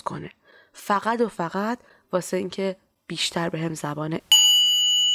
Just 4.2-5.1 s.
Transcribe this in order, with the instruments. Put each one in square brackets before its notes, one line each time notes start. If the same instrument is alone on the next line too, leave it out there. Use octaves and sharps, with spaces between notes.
[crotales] F#7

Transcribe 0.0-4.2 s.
کنه فقط و فقط واسه اینکه بیشتر به هم زبان